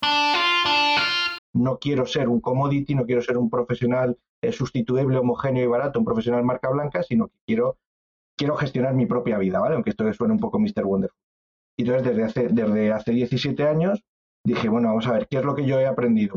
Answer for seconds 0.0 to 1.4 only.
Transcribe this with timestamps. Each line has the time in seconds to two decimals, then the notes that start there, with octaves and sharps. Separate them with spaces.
0.03 D4
0.34 F4
0.66 D4
0.97 F4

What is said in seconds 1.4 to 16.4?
No quiero ser un commodity, no quiero ser un profesional eh, sustituible, homogéneo y barato, un profesional marca blanca, sino que quiero, quiero gestionar mi propia vida, ¿vale? Aunque esto suene un poco Mr. Wonderful. Y entonces desde hace, desde hace 17 años dije, bueno, vamos a ver, ¿qué es lo que yo he aprendido?